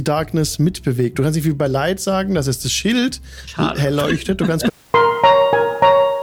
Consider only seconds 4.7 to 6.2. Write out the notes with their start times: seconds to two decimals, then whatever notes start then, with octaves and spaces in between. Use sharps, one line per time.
4.94 A#4 C6
5.24 C#5 A#5
5.53 A#4 G#5
5.82 C#5 A#5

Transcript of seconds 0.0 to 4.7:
Darkness mitbewegt. Du kannst nicht wie bei Light sagen, dass es das Schild Schade. hell leuchtet. Du kannst bei